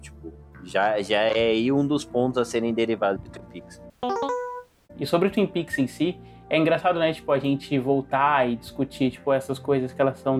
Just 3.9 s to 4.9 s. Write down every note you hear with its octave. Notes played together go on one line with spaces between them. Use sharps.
B3
G4
A#4
C#4
B4